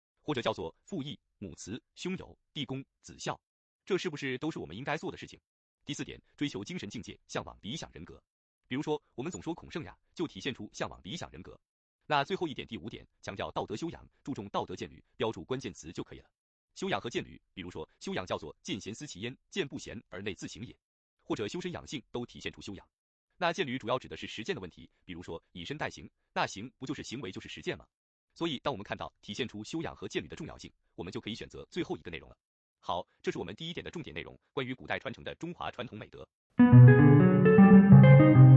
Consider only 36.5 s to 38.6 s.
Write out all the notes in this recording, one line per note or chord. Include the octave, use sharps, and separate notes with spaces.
B3
B2
G#4
D3
F#3
A4
G3
G3
C#3
C5
D#4
C3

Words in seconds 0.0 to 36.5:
或者叫做父义、母慈、兄友、弟恭、子孝，这是不是都是我们应该做的事情？第四点，追求精神境界，向往理想人格。比如说，我们总说孔圣呀，就体现出向往理想人格。那最后一点，第五点，强调道德修养，注重道德建履，标注关键词就可以了。修养和建履，比如说修养叫做见贤思齐焉，见不贤而内自省也，或者修身养性都体现出修养。那见履主要指的是实践的问题，比如说以身代行，那行不就是行为就是实践吗？所以当我们看到体现出修养和见履的重要性，我们就可以选择最后一个内容了。好，这是我们第一点的重点内容，关于古代传承的中华传统美德。